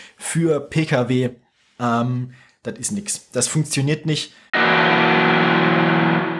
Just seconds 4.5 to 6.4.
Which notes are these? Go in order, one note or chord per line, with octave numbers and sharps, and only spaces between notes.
E3 F#3 A#3 D4 D#4 F#4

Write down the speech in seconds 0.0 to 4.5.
für Pkw, ähm, das ist nix. Das funktioniert nicht